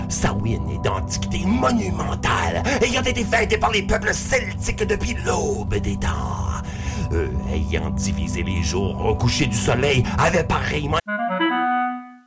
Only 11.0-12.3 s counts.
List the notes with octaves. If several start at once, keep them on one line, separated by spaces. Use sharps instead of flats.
G#3
A#3
F#3
E4
B3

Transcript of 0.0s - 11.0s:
Samhain est d'antiquité monumentale, ayant été fêtée par les peuples celtiques depuis l'aube des temps. eux, ayant divisé les jours au coucher du soleil, avaient pareillement